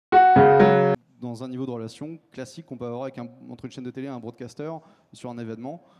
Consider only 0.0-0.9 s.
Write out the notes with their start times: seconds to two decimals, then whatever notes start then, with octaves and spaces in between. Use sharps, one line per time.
0.12 F#4
0.36 C#3
0.60 F#3